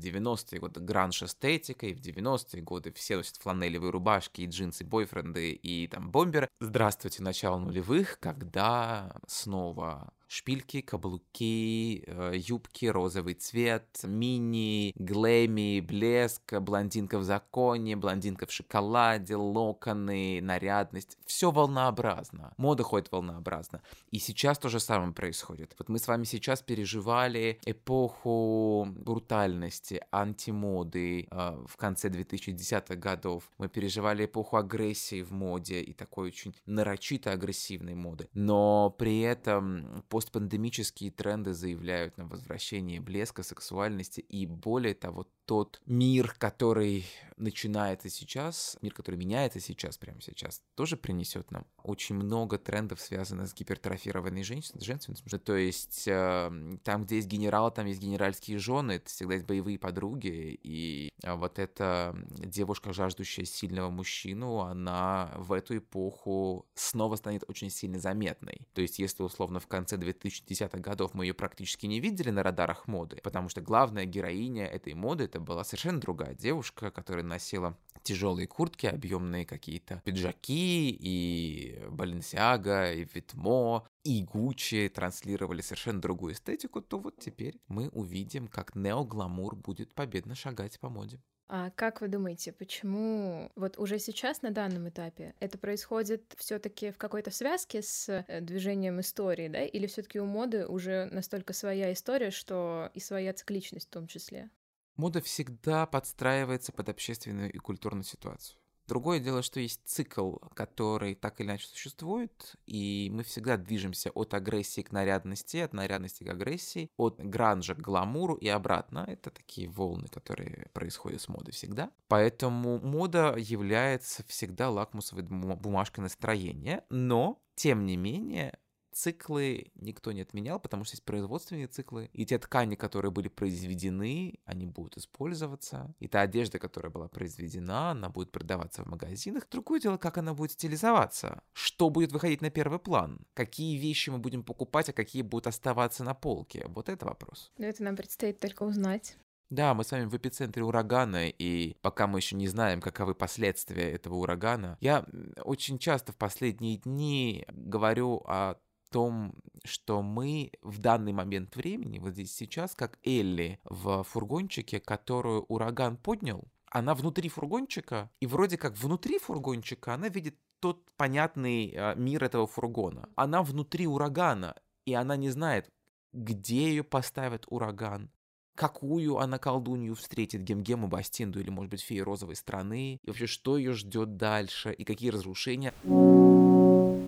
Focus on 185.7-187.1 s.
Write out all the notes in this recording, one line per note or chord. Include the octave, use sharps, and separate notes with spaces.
B2 F#3 C#4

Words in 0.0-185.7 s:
90-е годы гранж-эстетика, и в 90-е годы все носят фланелевые рубашки, и джинсы, бойфренды, и там бомберы. Здравствуйте, начало нулевых, когда снова шпильки, каблуки, э, юбки, розовый цвет, мини, глэми, блеск, блондинка в законе, блондинка в шоколаде, локоны, нарядность. Все волнообразно. Мода ходит волнообразно. И сейчас то же самое происходит. Вот мы с вами сейчас переживали эпоху брутальности, антимоды э, в конце 2010-х годов. Мы переживали эпоху агрессии в моде и такой очень нарочито агрессивной моды. Но при этом после постпандемические тренды заявляют на возвращение блеска, сексуальности и более того, тот мир, который начинается сейчас, мир, который меняется сейчас, прямо сейчас, тоже принесет нам очень много трендов, связанных с гипертрофированной женщин, женственностью. То есть э, там, где есть генерал, там есть генеральские жены, это всегда есть боевые подруги, и э, вот эта девушка, жаждущая сильного мужчину, она в эту эпоху снова станет очень сильно заметной. То есть если условно в конце 2010-х годов мы ее практически не видели на радарах моды, потому что главная героиня этой моды это была совершенно другая девушка, которая носила тяжелые куртки, объемные какие-то пиджаки, и Баленсиага, и Витмо, и Гуччи транслировали совершенно другую эстетику, то вот теперь мы увидим, как неогламур будет победно шагать по моде. А как вы думаете, почему вот уже сейчас на данном этапе это происходит все-таки в какой-то связке с э, движением истории, да, или все-таки у моды уже настолько своя история, что и своя цикличность в том числе? Мода всегда подстраивается под общественную и культурную ситуацию. Другое дело, что есть цикл, который так или иначе существует, и мы всегда движемся от агрессии к нарядности, от нарядности к агрессии, от гранжа к гламуру и обратно. Это такие волны, которые происходят с модой всегда. Поэтому мода является всегда лакмусовой бумажкой настроения, но, тем не менее, циклы никто не отменял, потому что есть производственные циклы, и те ткани, которые были произведены, они будут использоваться, и та одежда, которая была произведена, она будет продаваться в магазинах. Другое дело, как она будет стилизоваться, что будет выходить на первый план, какие вещи мы будем покупать, а какие будут оставаться на полке. Вот это вопрос. Но это нам предстоит только узнать. Да, мы с вами в эпицентре урагана, и пока мы еще не знаем, каковы последствия этого урагана, я очень часто в последние дни говорю о том, что мы в данный момент времени, вот здесь сейчас, как Элли в фургончике, которую ураган поднял, она внутри фургончика, и вроде как внутри фургончика она видит тот понятный э, мир этого фургона. Она внутри урагана, и она не знает, где ее поставит ураган, какую она колдунью встретит Гемгему Бастинду или, может быть, феи розовой страны, и вообще, что ее ждет дальше, и какие разрушения